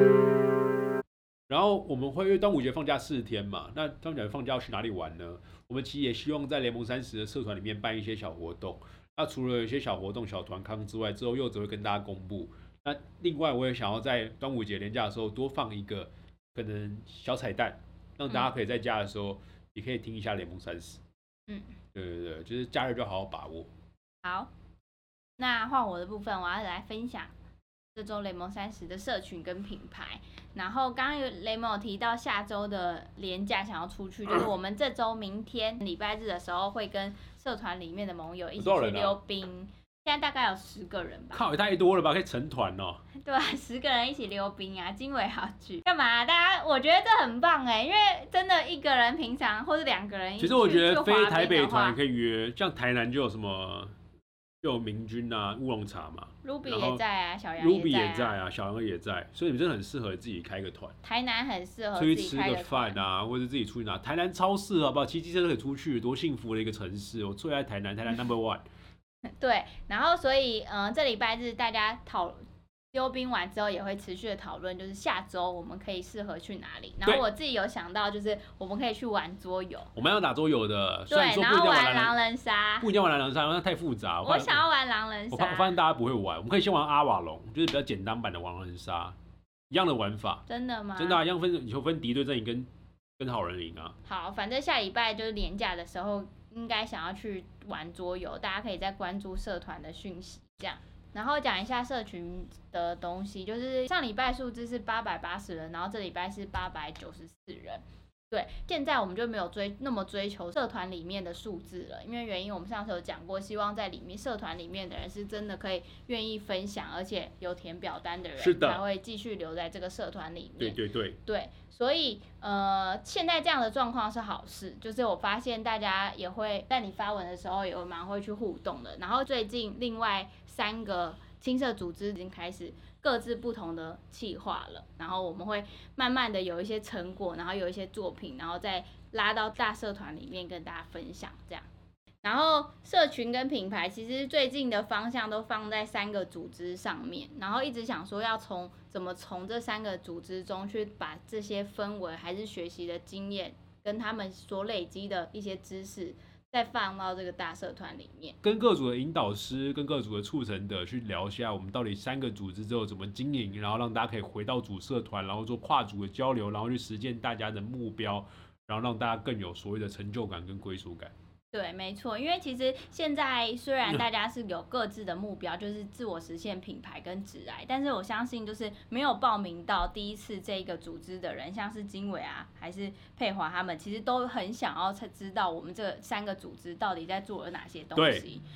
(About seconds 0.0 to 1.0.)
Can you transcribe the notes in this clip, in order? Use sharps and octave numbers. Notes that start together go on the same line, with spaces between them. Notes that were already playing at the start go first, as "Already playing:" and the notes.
Already playing: C3 G3 C4 G#4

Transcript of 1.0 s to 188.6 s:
然后我们会因为端午节放假四天嘛，那端午节放假要去哪里玩呢？我们其实也希望在联盟三十的社团里面办一些小活动。那除了有一些小活动、小团康之外，之后柚子会跟大家公布。那另外我也想要在端午节连假的时候多放一个可能小彩蛋，让大家可以在家的时候也可以听一下联盟三十。嗯，对对对，就是假日就好好把握。好，那换我的部分，我要来分享这周雷蒙三十的社群跟品牌。然后刚刚有雷蒙有提到下周的连假想要出去，就是 我们这周明天礼拜日的时候会跟社团里面的盟友一起去溜冰。现在大概有十个人吧，靠，也太多了吧，可以成团哦。对啊，十个人一起溜冰啊，经纬好去干嘛、大家我觉得这很棒哎，因为真的一个人平常或者两个人一起其实我觉得非台北团也可以约，像台南就有什么，就有明君啊、乌龙茶嘛 Ruby 也在啊，小杨，Ruby 也在啊，小杨也在，所以你们真的很适合自己开个团，台南很适合出去吃个。饭啊，或者自己出去拿。台南超市好不好？骑机车都可以出去，多幸福的一个城市！我最爱台南，台南 Number One。对，然后所以嗯、呃这礼拜日大家讨溜冰完之后也会持续的讨论，就是下周我们可以适合去哪里。然后我自己有想到，就是我们可以去玩桌游，我们要打桌游的，对，然后玩玩狼狼，人杀不。一定要玩狼人杀，因为那太复杂。怕我想要玩狼人我发我发，现大家不会玩，我们可以先玩阿瓦隆，就是比较简单版的狼人杀，一样的玩法，真的吗？真的、啊、一样分以后分敌对阵营跟跟好人赢啊。好，反正下礼拜就是年假的时候，应该想要去玩桌游，大家可以再关注社团的讯息，这样。然后讲一下社群的东西，就是上礼拜数字是八百八十人，然后这礼拜是八百九十四人。对，现在我们就没有追那么追求社团里面的数字了，因为原因我们上次有讲过，希望在里面社团里面的人是真的可以愿意分享，而且有填表单的人才会继续留在这个社团里面。对对对，对，所以呃，现在这样的状况是好事，就是我发现大家也会在你发文的时候也会蛮会去互动的。然后最近另外三个青社组织已经开始各自不同的企划了，然后我们会慢慢的有一些成果，然后有一些作品，然后再拉到大社团里面跟大家分享这样。然后社群跟品牌其实最近的方向都放在三个组织上面，然后一直想说要从怎么从这三个组织中去把这些氛围还是学习的经验跟他们所累积的一些知识，再放到这个大社团里面。跟各组的引导师、跟各组的促成者去聊一下，我们到底三个组织之后怎么经营，然后让大家可以回到主社团，然后做跨组的交流，然后去实践大家的目标，然后让大家更有所谓的成就感跟归属感。对，没错，因为其实现在虽然大家是有各自的目标，就是自我实现品牌跟职癌，但是我相信就是没有报名到第一次这个组织的人，像是经纬啊，还是佩华他们，其实都很想要才知道我们这三个组织到底在做了哪些东西。